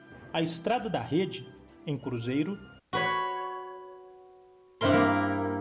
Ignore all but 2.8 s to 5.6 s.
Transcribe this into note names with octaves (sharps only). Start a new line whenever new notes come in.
F#4 B4 C#5
G2 C3 E4 A#4 C6
A#3 A#4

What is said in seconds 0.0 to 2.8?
A estrada da rede, em Cruzeiro,